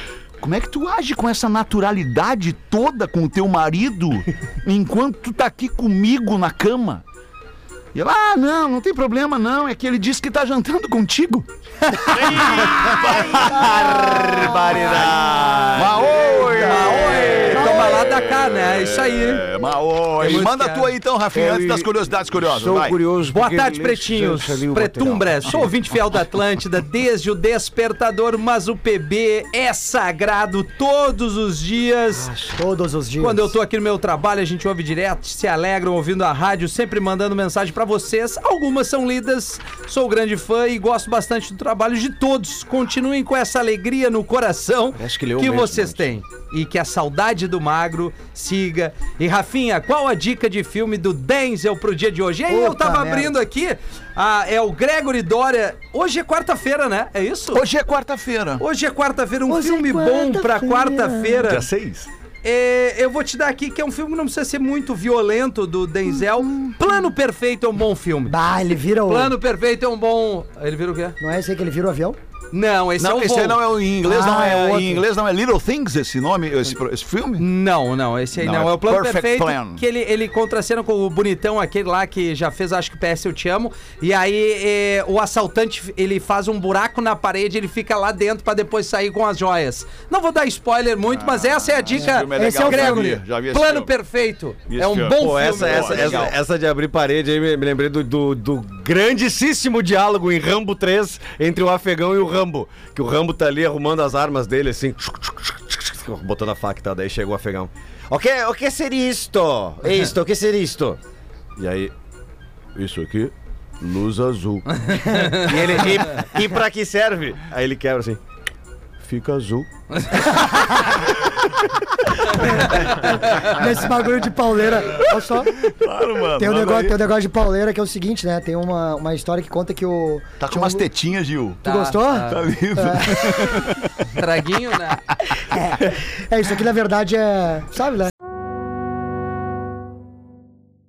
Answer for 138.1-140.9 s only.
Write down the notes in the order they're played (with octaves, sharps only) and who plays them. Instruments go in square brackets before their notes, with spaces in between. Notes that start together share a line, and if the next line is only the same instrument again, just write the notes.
[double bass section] D2 G2 B3 [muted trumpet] F#4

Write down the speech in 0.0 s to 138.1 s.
Como é que tu age com essa naturalidade toda com o teu marido enquanto tu tá aqui comigo na cama? E ela, ah, não, não tem problema não, é que ele disse que tá jantando contigo. Barbaridade! Cá, né? É isso aí. É, Maoi! muito Manda caro. tu aí então, Rafinha, antes das curiosidades curiosas, Sou vai. curioso. Boa tarde, pretinhos. Pretumbras, sou ouvinte fiel da Atlântida desde o despertador, mas o PB é sagrado todos os dias. Todos os dias. Quando eu tô aqui no meu trabalho, a gente ouve direto, se alegram ouvindo a rádio, sempre mandando mensagem pra vocês. Algumas são lidas, sou grande fã e gosto bastante do trabalho de todos. Continuem com essa alegria no coração Parece que leu que mesmo, vocês gente. têm. E que a saudade do magro siga. E Rafinha, qual a dica de filme do Denzel pro dia de hoje? E aí, eu tava merda. abrindo aqui, ah, é o Gregory Dória. Hoje é quarta-feira, né? É isso? Hoje é quarta-feira. Hoje é quarta-feira, um Hoje é filme bom pra quarta-feira. quarta-feira. seis? É, eu vou te dar aqui que é um filme que não precisa ser muito violento do Denzel. Plano Perfeito é um bom filme. Bah, ele vira o... Plano Perfeito é um bom. Ele vira o quê? Não é esse aí que ele vira o avião? Não, esse é Não, o esse aí voo. não é o em inglês, não Ah, é, é outro. em inglês não é Little Things esse nome, esse, esse filme? Não, não, esse aí Não, não. é É, o plano Perfect perfeito Plan. que ele, ele contracena com o bonitão, aquele lá que já fez, acho que PS Eu Te Amo. E aí é, o assaltante, ele faz um buraco na parede, ele fica lá dentro pra depois sair com as joias. Não vou dar spoiler muito, mas essa é a dica. filme é Esse é o legal, Gregory. já vi, já vi esse Plano filme. Perfeito. Vi É esse um filme. bom Pô, filme. essa, essa, essa, legal. essa de abrir parede aí me, me lembrei do, do, do grandíssimo diálogo em Rambo 3 entre o afegão e o Rambo. Que o Rambo tá ali arrumando as armas dele, assim, botando a faca e tal. Daí chega o afegão. O que, o que seria isto? Isto, o que seria isto? E aí, isso aqui, luz azul. e ele, e, e pra que serve? Aí ele quebra assim, fica azul. Nesse bagulho de pauleira. Olha só. Claro, mano. Tem um, negócio, tem um negócio de pauleira que é o seguinte, né? Tem uma, uma história que conta que o. Tá com tinha um- umas tetinhas, Gil. Tu gostou? Tá lindo. Traguinho, né? É, isso aqui na verdade é. Sabe, né?